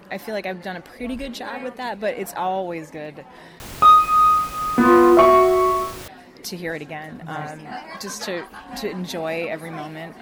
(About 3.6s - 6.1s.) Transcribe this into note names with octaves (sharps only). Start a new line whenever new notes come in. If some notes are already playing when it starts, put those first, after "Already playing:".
D#6
B3 F4
F#4 E5 C#6